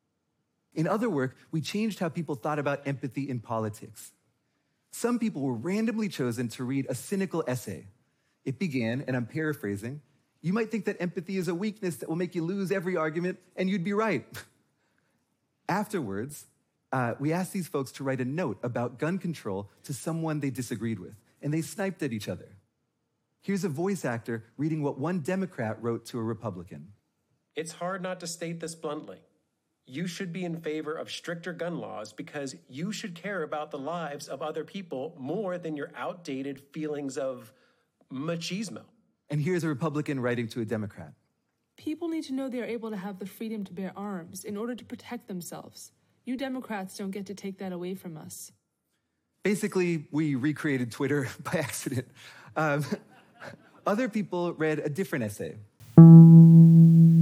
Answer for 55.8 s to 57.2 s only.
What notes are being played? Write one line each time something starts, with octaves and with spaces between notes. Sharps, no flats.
E3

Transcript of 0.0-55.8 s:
In other work, we changed how people thought about empathy in politics. Some people were randomly chosen to read a cynical essay. It began, and I'm paraphrasing, you might think that empathy is a weakness that will make you lose every argument, and you'd be right. Afterwards, uh, we asked these folks to write a note about gun control to someone they disagreed with, and they sniped at each other. Here's a voice actor reading what one Democrat wrote to a Republican. It's hard not to state this bluntly. You should be in favor of stricter gun laws because you should care about the lives of other people more than your outdated feelings of machismo. And here's a Republican writing to a Democrat. People need to know they are able to have the freedom to bear arms in order to protect themselves. You Democrats don't get to take that away from us. Basically, we recreated Twitter by accident. Um, other people read a different essay.